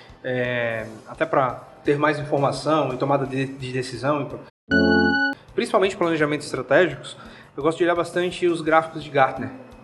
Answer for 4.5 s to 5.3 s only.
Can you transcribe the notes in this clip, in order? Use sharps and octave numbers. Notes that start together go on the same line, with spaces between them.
F2 A3 C#4 F#6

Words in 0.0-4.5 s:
é, até para ter mais informação e tomada de, de decisão,